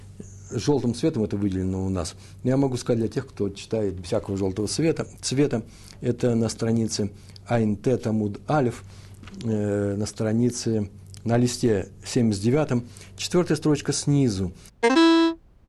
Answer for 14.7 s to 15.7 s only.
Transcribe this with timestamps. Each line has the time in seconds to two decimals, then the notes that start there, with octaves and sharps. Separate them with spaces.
14.83 A#3
14.89 C4
14.96 E4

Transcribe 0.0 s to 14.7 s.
Желтым цветом это выделено у нас. я могу сказать для тех, кто читает всякого желтого цвета, цвета это на странице Айн Тетамуд Алиф– э, на странице, на листе 79, четвертая строчка снизу.